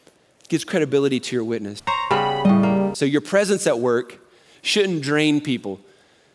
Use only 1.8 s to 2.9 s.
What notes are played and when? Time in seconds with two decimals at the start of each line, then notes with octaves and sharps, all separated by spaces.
1.87 C5 C#5 A#5
2.11 C#3 G3 B3 B5
2.45 A2 G3 D#5
2.63 A#3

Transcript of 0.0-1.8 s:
It gives credibility to your witness.